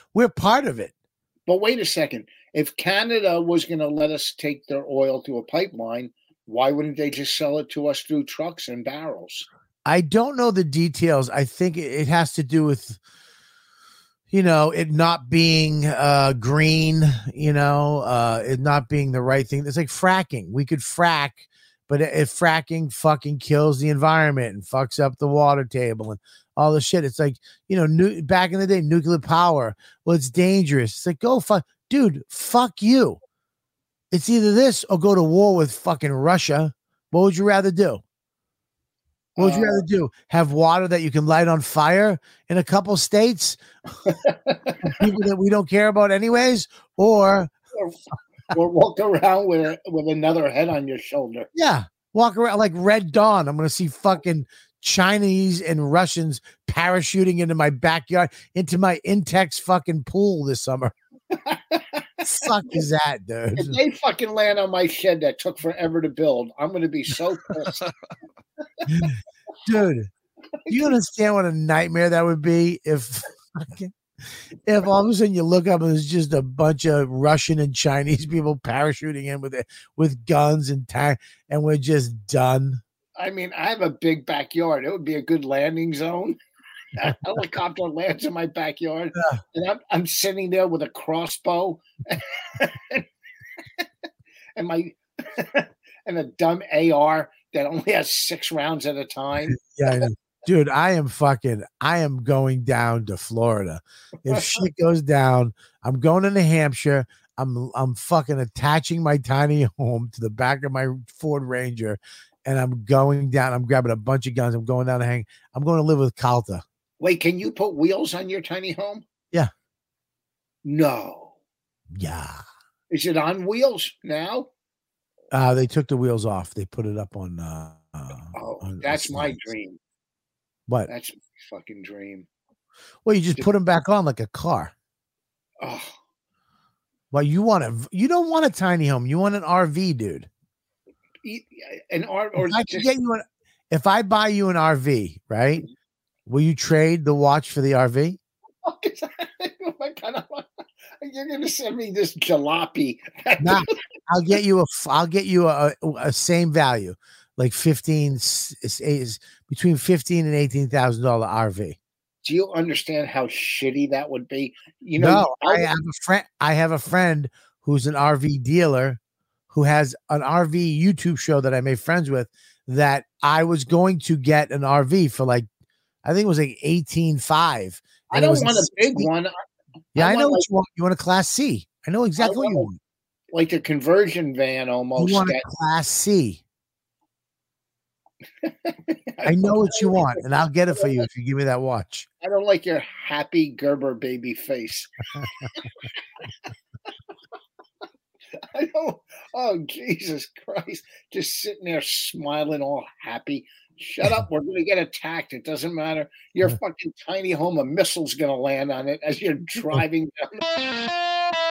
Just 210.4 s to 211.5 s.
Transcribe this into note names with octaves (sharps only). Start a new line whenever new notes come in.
E4
C4
A#3
F4
E4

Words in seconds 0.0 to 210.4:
We're part of it. But wait a second. If Canada was going to let us take their oil through a pipeline, why wouldn't they just sell it to us through trucks and barrels? I don't know the details. I think it- has to do with, you know, it not being uh, green, you know, uh, it not being the right thing. It's like fracking. We could frack, but if fracking fucking kills the environment and fucks up the water table and all the shit, it's like, you know, nu- back in the day, nuclear power. Well, it's dangerous. It's like, go fuck, dude, fuck you. It's either this or go to war with fucking Russia. What would you rather do? What would you Uh, rather do? Have water that you can light on fire in a couple states? People that we don't care about, anyways? Or, or walk around with a, with another head on your shoulder. yeah, walk around like Red Dawn. I'm going to see fucking Chinese and Russians parachuting into my backyard, into my Intex fucking pool this summer. Fuck is that, dude? If they fucking land on my shed that took forever to build, I'm going to be so pissed. Dude, do you understand what a nightmare that would be if if all of a sudden you look up and there's just a bunch of Russian and Chinese people parachuting in with it with guns and tank, and we're just done. I mean, I have a big backyard. It would be a good landing zone. A helicopter lands in my backyard, Yeah. and I'm, I'm sitting there with a crossbow and my and a dumb AR that only has six rounds at a time. Yeah, dude, I am fucking. I am going down to Florida. If shit goes down, I'm going to New Hampshire. I'm I'm fucking attaching my tiny home to the back of my Ford Ranger, and I'm going down. I'm grabbing a bunch of guns. I'm going down to hang. I'm going to live with Calta. Wait, can you put wheels on your tiny home? Yeah. No. Yeah. Is it on wheels now? Uh, they took the wheels off. They put it up on. Uh, Oh, on- that's on my dream. What? That's my fucking dream. Well, you just put them back on like a car. Oh, Well, you want a. You don't want a tiny home. You want an RV, dude. an or if I just, get you an, if I buy you an RV, right? Will you trade the watch for the RV? oh my God, I'm- you're gonna send me this jalopy. Nah, I'll get you a. I'll get you a, a same value, like fifteen, is between fifteen and eighteen thousand dollar RV. Do you understand how shitty that would be? You know, no, I have a friend. I have a friend who's an RV dealer who has an RV YouTube show that I made friends with. That I was going to get an RV for like, I think it was like eighteen five. I don't want a big one. Yeah, I, I know what like- you want. You want a Class C. I know exactly what you want like a conversion van almost. You want a Class C. I know what you want, and I'll get it for you if you give me that watch. I don't like your happy Gerber baby face. I don't. Oh Jesus Christ! Just sitting there smiling, all happy. Shut up! We're going to get attacked. It doesn't matter. Your fucking tiny home, a missile's going to land on it as you're driving down